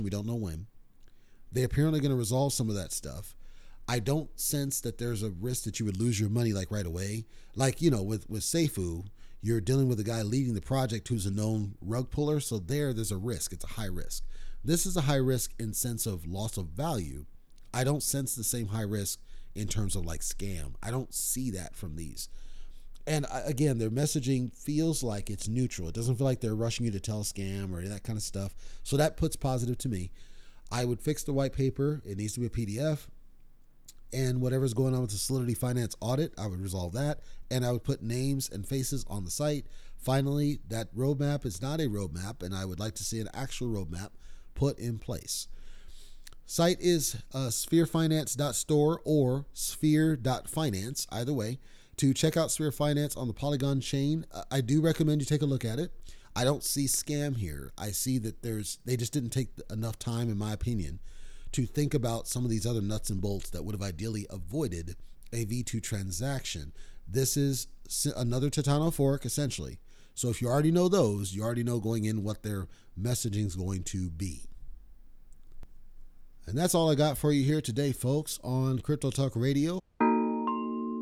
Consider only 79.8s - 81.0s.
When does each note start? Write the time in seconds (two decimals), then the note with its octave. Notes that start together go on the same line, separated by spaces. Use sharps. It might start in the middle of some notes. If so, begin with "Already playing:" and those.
80.00 A#3 D#4 F#4 A4 A#5
80.47 C6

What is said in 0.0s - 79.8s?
We don't know when. They're apparently going to resolve some of that stuff. I don't sense that there's a risk that you would lose your money like right away. Like, you know, with, with Seifu, you're dealing with a guy leading the project who's a known rug puller. So there, there's a risk. It's a high risk. This is a high risk in sense of loss of value. I don't sense the same high risk in terms of like scam. I don't see that from these. And uh, again, their messaging feels like it's neutral. It doesn't feel like they're rushing you to tell scam or that kind of stuff. So that puts positive to me. I would fix the white paper. It needs to be a PDF. And whatever's going on with the Solidity Finance audit, I would resolve that. And I would put names and faces on the site. Finally, that roadmap is not a roadmap, and I would like to see an actual roadmap put in place. Site is uh, spherefinance.store or sphere.finance, either way. To check out Sphere Finance on the Polygon chain, I do recommend you take a look at it. I don't see scam here. I see that there's they just didn't take enough time, in my opinion, to think about some of these other nuts and bolts that would have ideally avoided a V2 transaction. This is another Titano fork, essentially. So if you already know those, you already know going in what their messaging is going to be. And that's all I got for you here today, folks, on Crypto Talk Radio.